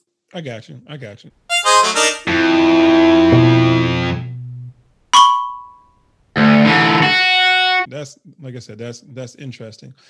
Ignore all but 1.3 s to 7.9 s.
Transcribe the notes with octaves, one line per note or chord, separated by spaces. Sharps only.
F5
G#4 C5 D#5
F#3 A3
D4 D#4 A#4
F2 E4
B2
B5 C#6 F#7 G7
D2
D3 E3
F#4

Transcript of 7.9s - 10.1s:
That's like I said. That's that's interesting.